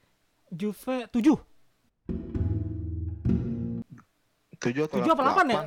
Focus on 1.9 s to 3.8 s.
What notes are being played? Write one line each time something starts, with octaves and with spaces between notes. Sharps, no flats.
E4
E2 G#2
A#2 F3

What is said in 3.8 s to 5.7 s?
tujuh atau Tujuh apa delapan ya?